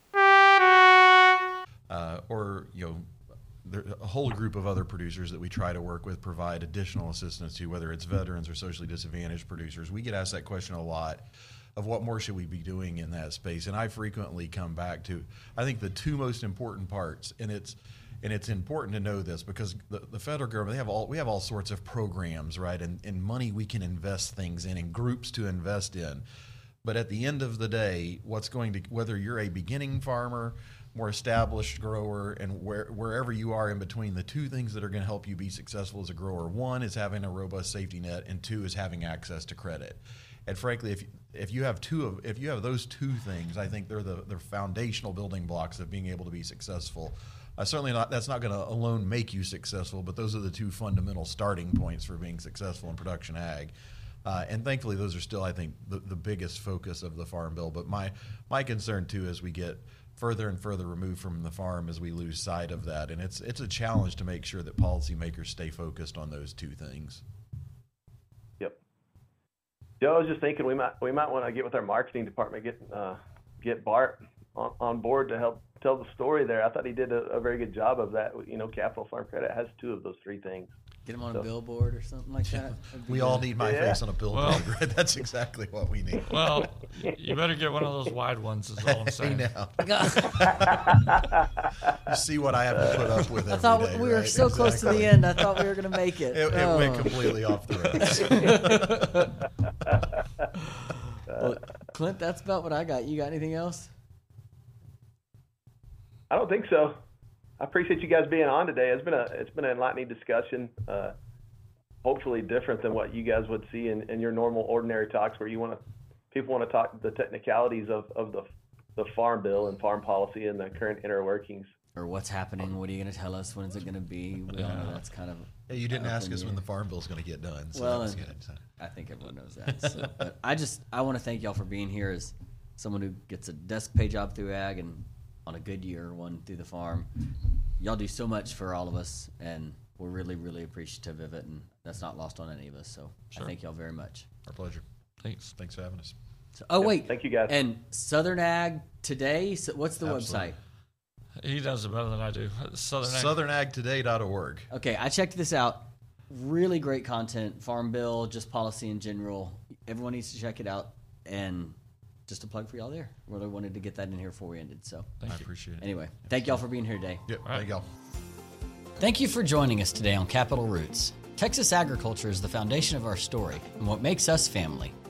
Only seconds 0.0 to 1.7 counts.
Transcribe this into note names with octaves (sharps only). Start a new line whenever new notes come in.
G4
F#4